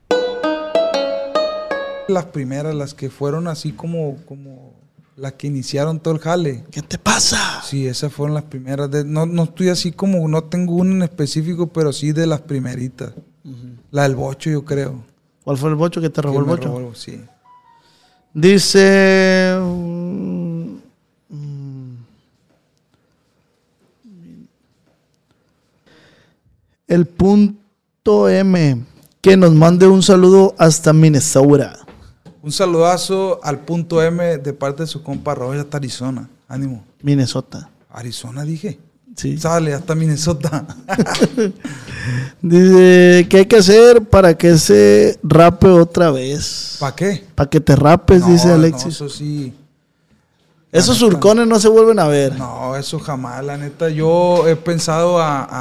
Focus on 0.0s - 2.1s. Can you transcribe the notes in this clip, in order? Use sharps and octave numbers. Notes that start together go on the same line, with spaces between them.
B4
D#4
E5
C#4
D#5
C#5